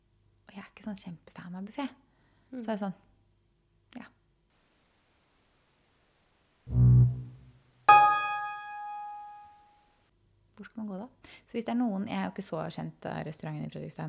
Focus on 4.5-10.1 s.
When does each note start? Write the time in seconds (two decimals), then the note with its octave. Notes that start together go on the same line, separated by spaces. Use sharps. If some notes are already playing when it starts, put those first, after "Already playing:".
6.68 B1
7.89 G#5 D#6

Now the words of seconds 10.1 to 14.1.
hvor skal man gå da? Så hvis det er noen, Jeg er jo ikke så kjent av restauranten i Fredrikstad